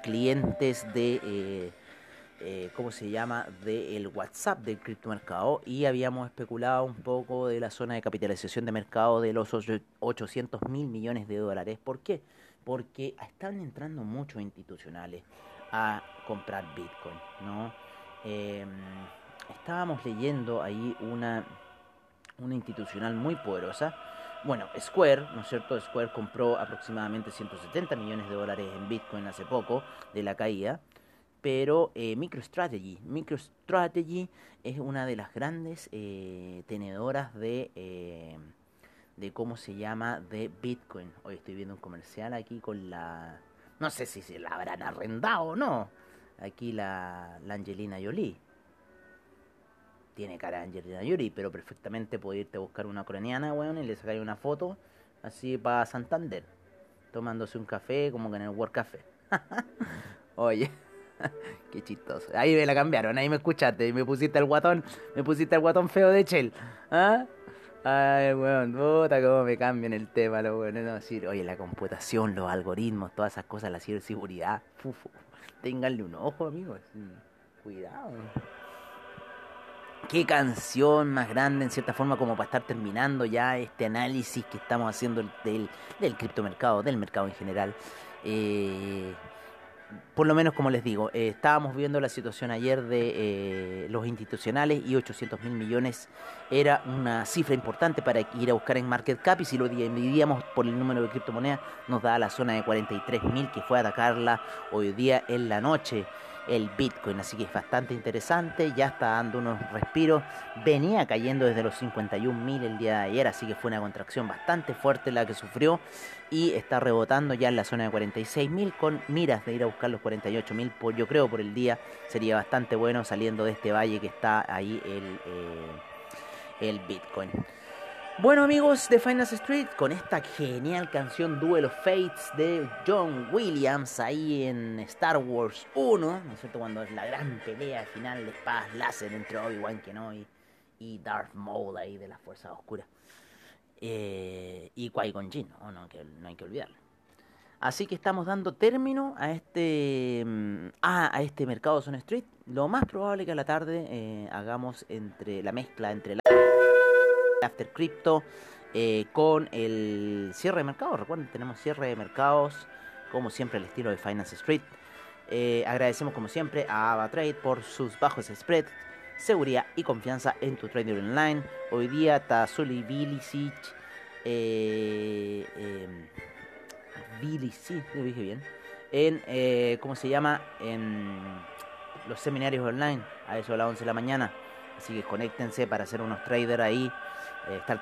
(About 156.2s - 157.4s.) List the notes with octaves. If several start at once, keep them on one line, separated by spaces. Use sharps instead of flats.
F#4 B4 D#5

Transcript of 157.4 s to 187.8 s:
After Crypto eh, con el cierre de mercado. Recuerden, tenemos cierre de mercados, como siempre, el estilo de Finance Street. Agradecemos, como siempre, a AvaTrade por sus bajos spreads, seguridad y confianza en tu trader online. Hoy día está Bilicic, eh, eh, Bilicic, lo dije bien, en, eh, ¿cómo se llama? En los seminarios online, a eso a las 11 de la mañana. Así que conéctense para hacer unos traders ahí eh, estar